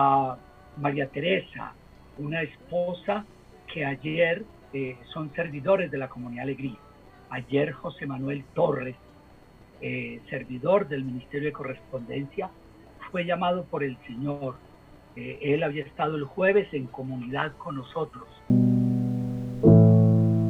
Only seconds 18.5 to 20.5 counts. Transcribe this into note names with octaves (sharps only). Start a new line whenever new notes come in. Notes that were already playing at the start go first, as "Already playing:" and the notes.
Already playing: B2 G3 B3
A2 E3 A3